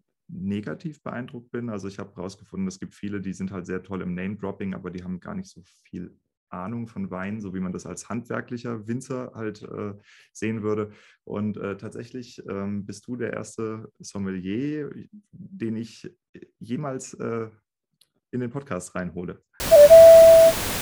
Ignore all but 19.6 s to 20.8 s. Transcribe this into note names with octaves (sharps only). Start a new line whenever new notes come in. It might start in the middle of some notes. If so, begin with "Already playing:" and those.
E5
D5
E5